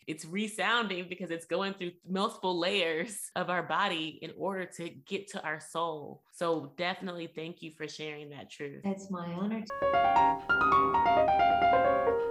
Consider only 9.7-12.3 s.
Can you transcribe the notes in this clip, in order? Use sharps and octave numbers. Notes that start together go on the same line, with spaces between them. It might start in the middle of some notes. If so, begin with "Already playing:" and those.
Already playing: C#5
C#5
F5
G5
A#5
F6
D#6
C#6
A#5
F5
D#5
G5
F5
F5
F5
C5
C#5
A#4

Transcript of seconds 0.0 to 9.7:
It's resounding because it's going through multiple layers of our body in order to get to our soul. So definitely thank you for sharing that truth. It's my honor